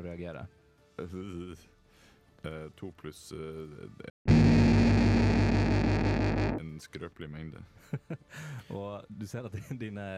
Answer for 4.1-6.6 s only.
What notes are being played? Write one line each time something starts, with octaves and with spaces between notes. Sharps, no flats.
G#1 G2 D#3 A#3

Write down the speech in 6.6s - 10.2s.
en skrøpelig mengde. Og du ser at dine,